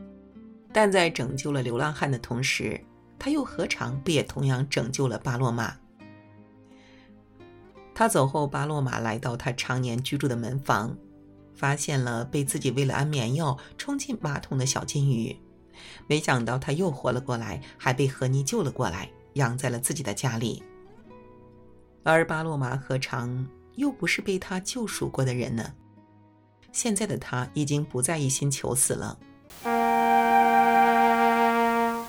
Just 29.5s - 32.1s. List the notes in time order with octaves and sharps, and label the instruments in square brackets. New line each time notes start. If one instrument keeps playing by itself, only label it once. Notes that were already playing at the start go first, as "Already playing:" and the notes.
[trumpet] A#3 [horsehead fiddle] G5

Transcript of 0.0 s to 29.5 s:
但在拯救了流浪汉的同时，他又何尝不也同样拯救了巴洛玛？他走后，巴洛玛来到他常年居住的门房。发现了被自己喂了安眠药冲进马桶的小金鱼，没想到他又活了过来，还被何尼救了过来，养在了自己的家里。而巴洛玛何尝又不是被他救赎过的人呢？现在的他已经不再一心求死了，